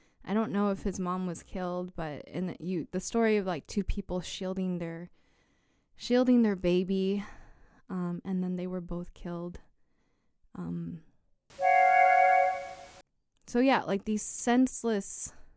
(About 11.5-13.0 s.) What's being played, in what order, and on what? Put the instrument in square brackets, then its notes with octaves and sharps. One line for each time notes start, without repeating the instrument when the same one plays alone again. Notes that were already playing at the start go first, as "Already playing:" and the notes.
[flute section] C#5 F5 F#5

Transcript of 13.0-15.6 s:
so yeah like these senseless